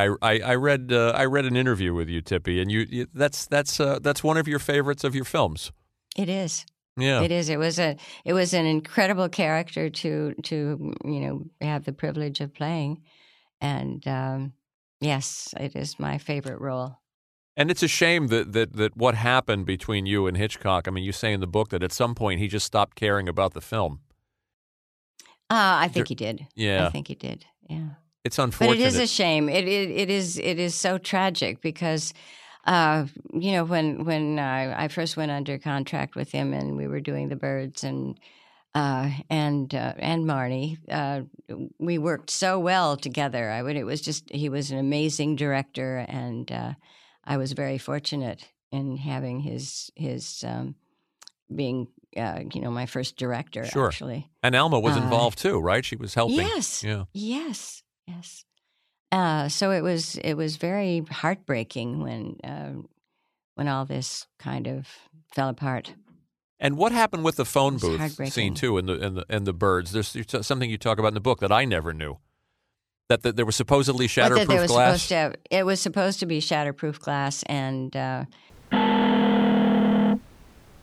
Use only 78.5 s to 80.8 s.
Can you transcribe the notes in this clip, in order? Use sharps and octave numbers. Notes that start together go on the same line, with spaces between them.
G#3 B3 A#4 B4 A5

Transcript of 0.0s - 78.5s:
I I, I read uh, I read an interview with you, Tippi, and you, you that's that's uh, that's one of your favorites of your films. It is. Yeah. It is. It was a. It was an incredible character to to you know have the privilege of playing, and um, yes, it is my favorite role. And it's a shame that, that that what happened between you and Hitchcock. I mean, you say in the book that at some point he just stopped caring about the film. Uh, I think he did. Yeah. I think he did. Yeah. It's unfortunate. But it is a shame. It, it it is it is so tragic because, uh, you know, when when I, I first went under contract with him and we were doing the birds and uh, and uh, and Marnie, uh, we worked so well together. I would. It was just he was an amazing director, and uh, I was very fortunate in having his his um, being. Uh, you know, my first director, Sure. actually. and Alma was uh, involved too, right? She was helping. Yes. Yeah. Yes. Yes. Uh, so it was it was very heartbreaking when uh, when all this kind of fell apart. And what happened with the phone booth scene too, and the and the and the birds? There's, something you talk about in the book that I never knew. That, that there was supposedly shatterproof there was glass. supposed to it was supposed to be shatterproof glass, and uh,